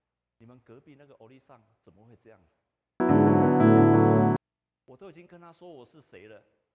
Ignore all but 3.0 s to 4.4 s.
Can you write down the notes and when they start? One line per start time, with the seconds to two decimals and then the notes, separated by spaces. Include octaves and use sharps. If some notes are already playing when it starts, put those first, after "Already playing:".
Already playing: F#3 B3 E4
3.09 G#2 D3
3.26 F#3
3.42 B3
3.60 A2 E4
3.77 D3
3.93 F#3
4.11 B3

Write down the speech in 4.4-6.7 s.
我都已经跟他说我是谁了，